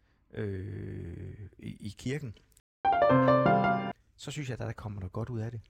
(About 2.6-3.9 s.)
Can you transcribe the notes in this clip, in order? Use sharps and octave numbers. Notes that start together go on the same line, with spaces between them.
G5
F5
D5
C3 C5
D5
G3 F5
F5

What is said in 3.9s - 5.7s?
så synes jeg, at der kommer der godt ud af det.